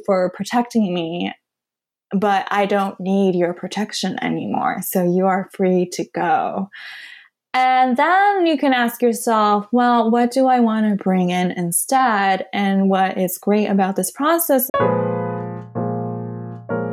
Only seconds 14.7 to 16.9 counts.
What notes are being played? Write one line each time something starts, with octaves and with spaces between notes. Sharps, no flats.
C#5
A#2 F3 G#3 G#4 B4
A#2 F3 G#3
A#2 F3 G#3 A#4 C#5